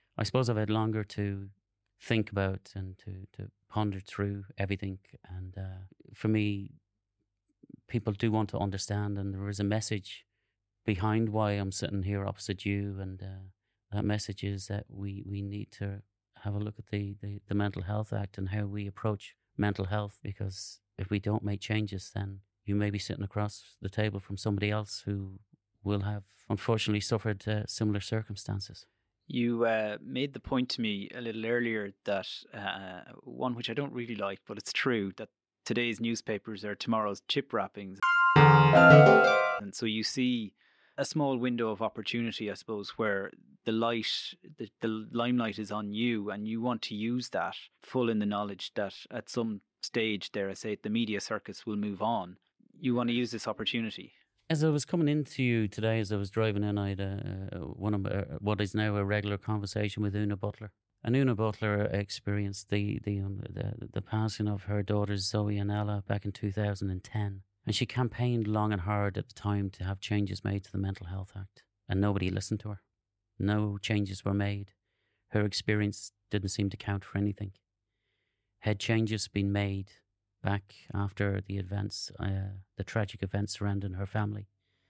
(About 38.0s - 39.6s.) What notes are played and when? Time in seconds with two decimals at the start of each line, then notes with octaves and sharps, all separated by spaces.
38.02 C6 F6
38.36 E2 D3
38.73 E3 C4 D#5 F5 A5 F6
38.90 D3 B4 E5 F#5
39.06 A3 C4 G4
39.24 C5 D6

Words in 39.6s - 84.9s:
And so you see a small window of opportunity, I suppose, where the light, the, the limelight is on you and you want to use that full in the knowledge that at some stage, dare I say it, the media circus will move on. You want to use this opportunity. As I was coming into you today, as I was driving in, I had a, one of what is now a regular conversation with Una Butler. And Una Butler experienced the the, um, the the passing of her daughters Zoe and Ella back in 2010, and she campaigned long and hard at the time to have changes made to the Mental Health Act, and nobody listened to her. No changes were made. Her experience didn't seem to count for anything. Had changes been made, back after the events, uh, the tragic events surrounding her family